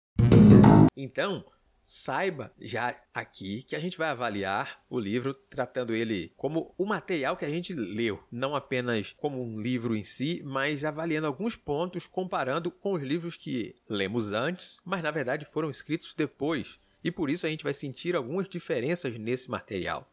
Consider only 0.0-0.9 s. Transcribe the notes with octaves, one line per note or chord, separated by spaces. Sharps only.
A#2
A#1 G#2 C#3
F#1 B1
D1 G#1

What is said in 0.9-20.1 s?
Então, saiba já aqui que a gente vai avaliar o livro tratando ele como o material que a gente leu, não apenas como um livro em si, mas avaliando alguns pontos comparando com os livros que lemos antes, mas na verdade foram escritos depois. E por isso a gente vai sentir algumas diferenças nesse material.